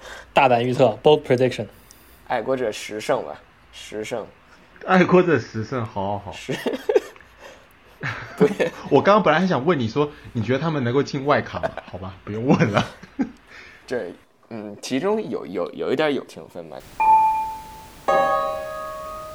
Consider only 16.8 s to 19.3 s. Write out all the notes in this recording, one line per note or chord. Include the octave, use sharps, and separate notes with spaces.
A5
C#5 D#5 G5